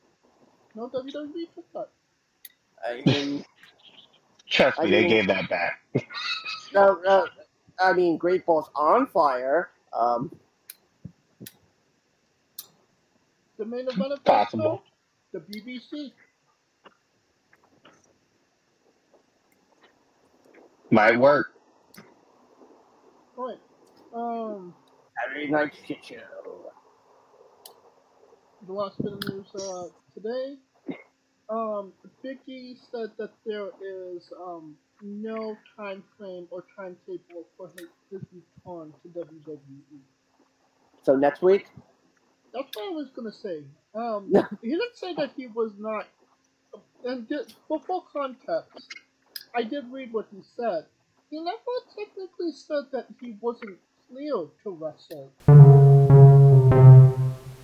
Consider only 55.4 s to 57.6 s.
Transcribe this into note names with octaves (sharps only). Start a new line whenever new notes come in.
D3
C#3
C#3
C3
C3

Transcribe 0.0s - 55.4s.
No WWE took that. I mean, Trust me, I they mean- gave that back. no, no, I mean, Great Balls on Fire. Um, The main event of Possible. show, the BBC. Might work. Right. Um, Saturday Night Shit Show. the last bit of news uh, today. um, Biggie said that there is um, no time frame or timetable for his, his return to WWE. So next week? That's what I was gonna say. Um, he didn't say that he was not. And did, for full context, I did read what he said. He never technically said that he wasn't cleared to wrestle.